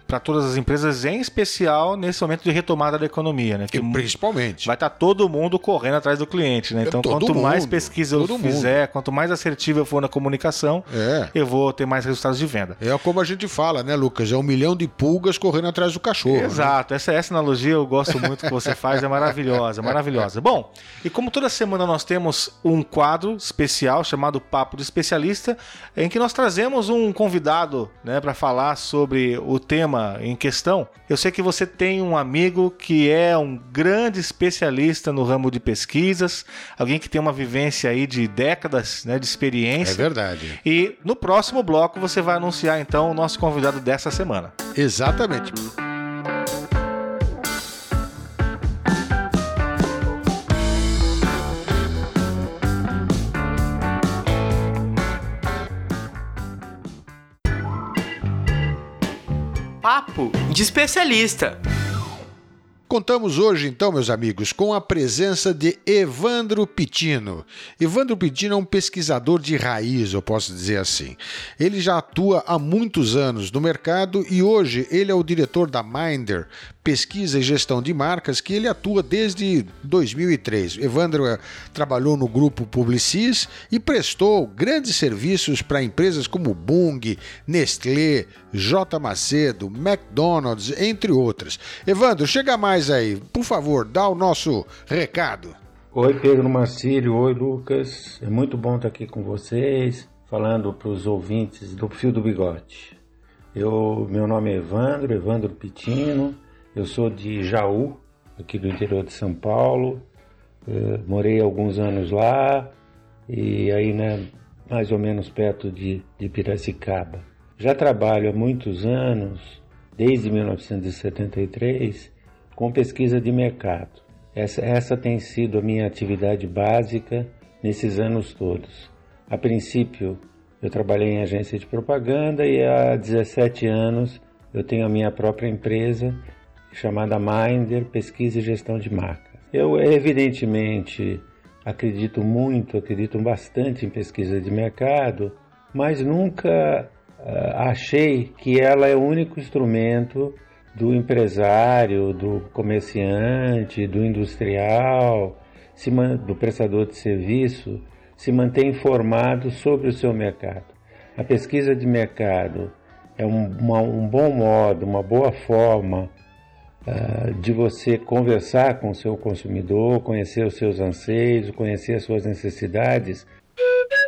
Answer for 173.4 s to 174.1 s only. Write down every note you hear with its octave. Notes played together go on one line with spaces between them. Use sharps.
B4
C#5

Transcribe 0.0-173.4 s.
para todas as empresas, em especial nesse momento de retomada da economia, né? Que principalmente. Vai estar tá todo mundo correndo atrás do cliente, né? Então, todo quanto mundo, mais pesquisa eu fizer, mundo. quanto mais assertivo eu for na comunicação, é. eu vou ter mais resultados de venda. É como a gente fala, né, Lucas? É um milhão de pulgas correndo atrás do cachorro. Exato. Né? Essa, essa analogia eu gosto muito que você faz, é maravilhosa, maravilhosa. Bom, e como toda semana nós temos um quadro especial chamado Papo do Especialista, em que nós trazemos um convidado, né, para falar sobre o tema em questão, eu sei que você tem um amigo que é um grande especialista no ramo de pesquisas, alguém que tem uma vivência aí de décadas né, de experiência. É verdade. E no próximo bloco você vai anunciar então o nosso convidado dessa semana. Exatamente. Papo de especialista. Contamos hoje, então, meus amigos, com a presença de Evandro Pitino. Evandro Pitino é um pesquisador de raiz, eu posso dizer assim. Ele já atua há muitos anos no mercado e hoje ele é o diretor da Minder, pesquisa e gestão de marcas, que ele atua desde 2003. Evandro é, trabalhou no grupo Publicis e prestou grandes serviços para empresas como Bung, Nestlé, J. Macedo, McDonald's, entre outras. Evandro, chega mais aí, por favor, dá o nosso recado. Oi, Pedro Marcílio. Oi, Lucas. É muito bom estar aqui com vocês, falando para os ouvintes do Fio do Bigode. Eu, meu nome é Evandro, Evandro Pitino. Eu sou de Jaú, aqui do interior de São Paulo. Eu morei alguns anos lá e aí, né, mais ou menos perto de, de Piracicaba. Já trabalho há muitos anos, desde 1973, com pesquisa de mercado. Essa, essa tem sido a minha atividade básica nesses anos todos. A princípio, eu trabalhei em agência de propaganda e há 17 anos eu tenho a minha própria empresa chamada Minder Pesquisa e Gestão de Marcas. Eu, evidentemente, acredito muito, acredito bastante em pesquisa de mercado, mas nunca uh, achei que ela é o único instrumento do empresário, do comerciante, do industrial, do prestador de serviço se manter informado sobre o seu mercado. A pesquisa de mercado é um, uma, um bom modo, uma boa forma de você conversar com o seu consumidor, conhecer os seus anseios, conhecer as suas necessidades,